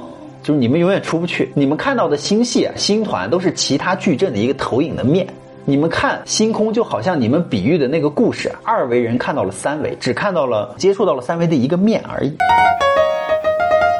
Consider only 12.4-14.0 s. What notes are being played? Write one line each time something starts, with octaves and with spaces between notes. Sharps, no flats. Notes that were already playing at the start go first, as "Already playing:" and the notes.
Already playing: F5 F#5
A#5
F#5
F5
C#5
D#5
D#5
D#5
F5
D#5
F5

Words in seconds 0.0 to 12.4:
就是你们永远出不去。你们看到的星系啊、星团都是其他矩阵的一个投影的面。你们看星空，就好像你们比喻的那个故事，二维人看到了三维，只看到了接触到了三维的一个面而已。